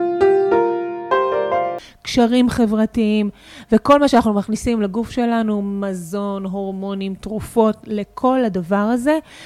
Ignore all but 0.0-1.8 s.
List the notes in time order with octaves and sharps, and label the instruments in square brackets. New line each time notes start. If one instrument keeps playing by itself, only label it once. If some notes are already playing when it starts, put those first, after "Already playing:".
Already playing: [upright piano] F4
G4
F4 A#4
G4 C5
A#4 D5
C5 F5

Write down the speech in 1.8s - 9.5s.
קשרים חברתיים, וכל מה שאנחנו מכניסים לגוף שלנו, מזון, הורמונים, תרופות, לכל הדבר הזה,